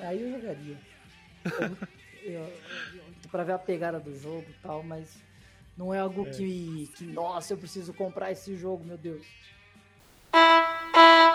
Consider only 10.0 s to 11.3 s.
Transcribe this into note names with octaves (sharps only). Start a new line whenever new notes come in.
E4
E4